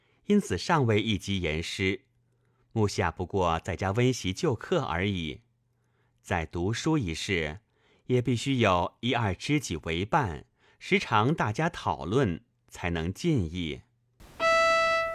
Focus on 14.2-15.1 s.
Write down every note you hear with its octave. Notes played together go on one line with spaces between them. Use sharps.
E5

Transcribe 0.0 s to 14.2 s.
因此尚未一及言师。目下不过在家温习旧课而已。在读书一事，也必须有一二知己为伴，时常大家讨论，才能进意。